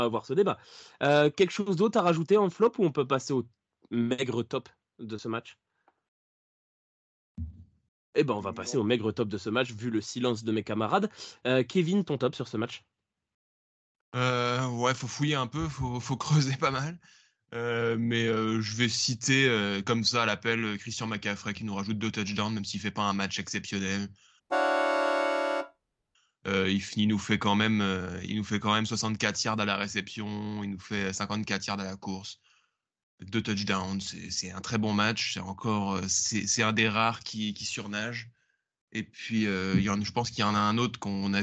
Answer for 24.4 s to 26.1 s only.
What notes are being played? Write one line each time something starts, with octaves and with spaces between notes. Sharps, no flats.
D4 E4 F#4 C#5 F5 F#5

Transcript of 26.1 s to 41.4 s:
Euh, il, il nous fait quand même, il nous fait quand même 64 yards à la réception, il nous fait 54 yards à la course, deux touchdowns. C'est un très bon match. C'est encore, c'est un des rares qui, qui surnage. Et puis, il y en, je pense qu'il y en a un autre qu'on a